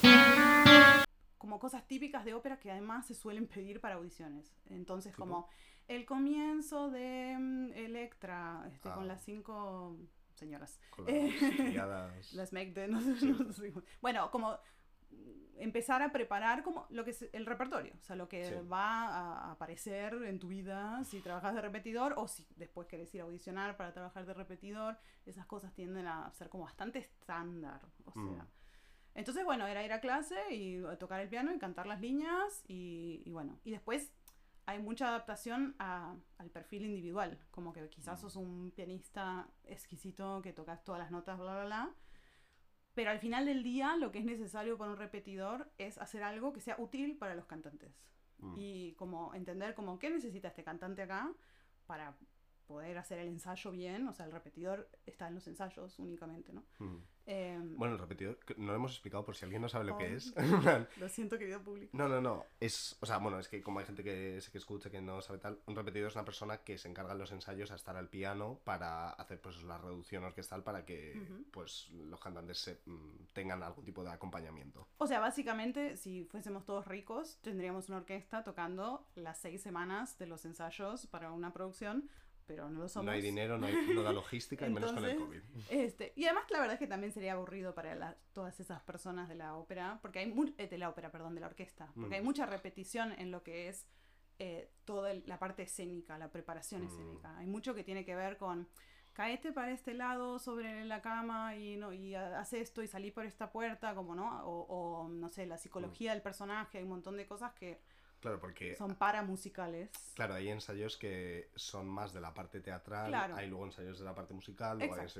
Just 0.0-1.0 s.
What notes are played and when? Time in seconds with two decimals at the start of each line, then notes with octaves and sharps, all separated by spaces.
0.04 B3 C#4
0.36 D4
0.65 C#4 D4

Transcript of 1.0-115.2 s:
como cosas típicas de ópera que además se suelen pedir para audiciones. Entonces, ¿Tipo? como el comienzo de em, Electra, este, Ah. con las cinco señoras. Con Eh, las guiadas. Las make de, no sé, no sé cómo- Bueno, como empezar a preparar como lo que es el repertorio, o sea, lo que Sí. va a aparecer en tu vida si trabajas de repetidor o si después querés ir a audicionar para trabajar de repetidor, esas cosas tienden a ser como bastante estándar, o sea. Mm. Entonces, bueno, era ir a clase y tocar el piano y cantar las líneas y, y bueno, y después hay mucha adaptación a- al perfil individual, como que quizás sos un pianista exquisito que tocas todas las notas, bla, bla, bla. Pero al final del día lo que es necesario para un repetidor es hacer algo que sea útil para los cantantes. Mm. Y como entender como qué necesita este cantante acá para poder hacer el ensayo bien. O sea, el repetidor está en los ensayos únicamente, ¿no? Mm. Em, Bueno, el repetidor, no lo hemos explicado por si alguien no sabe lo Oh. que es. Lo siento, querido público. No, no, no. Es, o sea, bueno, es que como hay gente que que escucha que no sabe tal, un repetidor es una persona que se encarga en los ensayos a estar al piano para hacer pues la reducción orquestal para que pues los cantantes se- mm, tengan algún tipo de acompañamiento. O sea, básicamente, si fuésemos todos ricos, tendríamos una orquesta tocando las seis semanas de los ensayos para una producción, pero no lo somos. No hay dinero, no, hay, no da logística y menos con el COVID. Este, y además la verdad es que también sería aburrido para la- todas esas personas de la ópera, porque hay mu- eh, de la ópera, perdón, de la orquesta, porque Mm. hay mucha repetición en lo que es eh, toda el- la parte escénica, la Mm. preparación escénica. Hay mucho que tiene que ver con caete para este lado sobre la cama y no y ha- haz esto y salí por esta puerta, como no, o, o, no sé, la Mm. psicología del personaje, hay un montón de cosas que Claro, porque son paramusicales. Claro, hay ensayos que son más de la parte teatral, Claro. hay luego ensayos de la parte musical, luego hay Exacto.